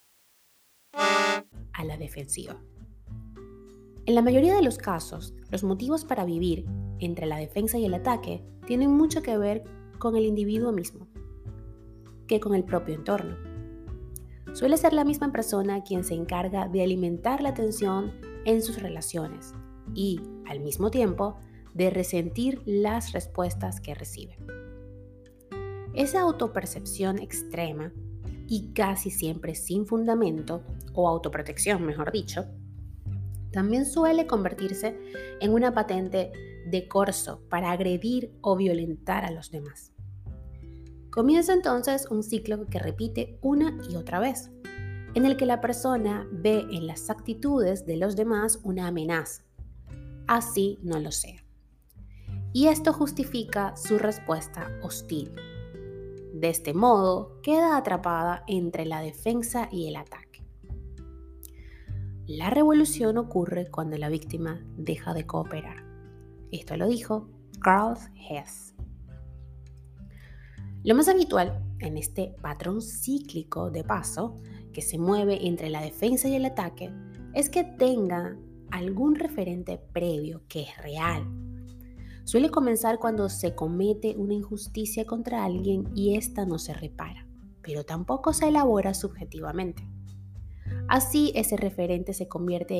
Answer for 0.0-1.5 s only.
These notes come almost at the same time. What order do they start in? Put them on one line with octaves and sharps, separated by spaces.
D4 G#3 G3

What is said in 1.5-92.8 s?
a la defensiva. En la mayoría de los casos, los motivos para vivir entre la defensa y el ataque tienen mucho que ver con el individuo mismo que con el propio entorno. Suele ser la misma persona quien se encarga de alimentar la tensión en sus relaciones y, al mismo tiempo, de resentir las respuestas que recibe. Esa autopercepción extrema y casi siempre sin fundamento, o autoprotección mejor dicho, también suele convertirse en una patente de corso para agredir o violentar a los demás. Comienza entonces un ciclo que repite una y otra vez, en el que la persona ve en las actitudes de los demás una amenaza, así no lo sea y esto justifica su respuesta hostil. De este modo, queda atrapada entre la defensa y el ataque. La revolución ocurre cuando la víctima deja de cooperar. Esto lo dijo Carl Hess. Lo más habitual en este patrón cíclico de paso que se mueve entre la defensa y el ataque es que tenga algún referente previo que es real, Suele comenzar cuando se comete una injusticia contra alguien y ésta no se repara, pero tampoco se elabora subjetivamente. Así ese referente se convierte